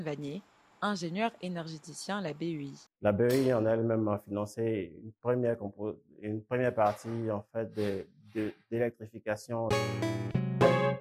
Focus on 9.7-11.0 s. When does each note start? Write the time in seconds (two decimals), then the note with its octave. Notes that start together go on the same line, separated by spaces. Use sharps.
9.71 G2 A#2 G#4 C#5 C#7
10.02 E4
10.34 C3 F#3 G#3
10.61 B2 E3 F3 G#4 C5 C#5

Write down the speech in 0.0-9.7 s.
Vanier, ingénieur énergéticien à la BEI. La BEI en elle-même a financé une première, une première partie en fait d'électrification